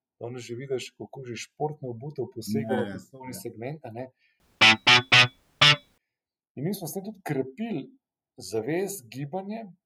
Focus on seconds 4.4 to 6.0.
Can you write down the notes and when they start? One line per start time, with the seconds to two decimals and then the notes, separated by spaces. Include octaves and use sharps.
4.62 A2
4.88 B2
5.13 B2
5.62 D3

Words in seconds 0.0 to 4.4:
da že vidiš, kako že športno obutev posega v osnovni segment.